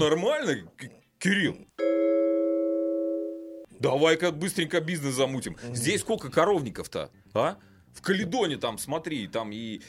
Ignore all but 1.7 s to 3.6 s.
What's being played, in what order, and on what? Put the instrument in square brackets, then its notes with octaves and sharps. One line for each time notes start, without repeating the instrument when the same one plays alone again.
[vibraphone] E4 G#4 C5 C#5